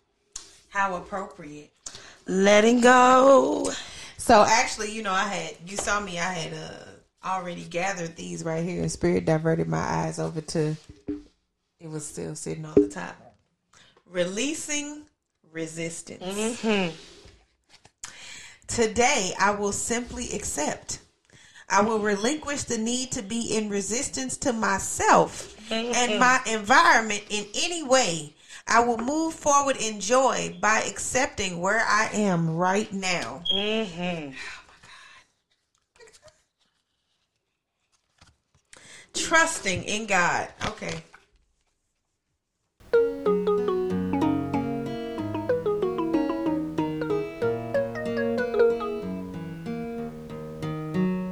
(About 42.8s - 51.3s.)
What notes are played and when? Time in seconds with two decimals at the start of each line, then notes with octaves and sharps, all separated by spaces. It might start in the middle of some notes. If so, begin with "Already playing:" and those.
42.93 C#4 A#4
43.25 F#3 G#4
43.47 G#4
43.58 B3
43.68 F#4
43.90 F#2
44.13 C#4
44.21 C#3 D#4
44.53 A#3 C#4
44.86 E4
45.18 G#2 D#4
45.34 D#4
45.49 E3 B4
45.66 G#4
45.82 A#3 F#4
45.98 E4
46.13 C#4 D#4
46.29 E4
46.46 E2 D#4
46.78 D#3 D#4
47.01 A#4
47.10 E4 G#4
47.42 A#2 A#4
47.74 A#2 C#5
47.95 D#5
48.05 A#3
48.17 C#5
48.38 A#3 B4
48.54 G#4
48.59 A#4
48.70 E4
48.80 G#4
49.02 F#2
49.34 E3
49.66 A#3
49.98 D#2
50.30 D#2
50.62 D#3
50.94 F#3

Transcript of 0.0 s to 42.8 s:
How appropriate. Letting go. So actually, you know, I had you saw me. I had uh, already gathered these right here, and Spirit diverted my eyes over to. It was still sitting on the top. Releasing resistance. Mm-hmm. Today, I will simply accept. I will relinquish the need to be in resistance to myself and mm-hmm. my environment in any way. I will move forward in joy by accepting where I am right now. Mm-hmm. Trusting in God. Okay.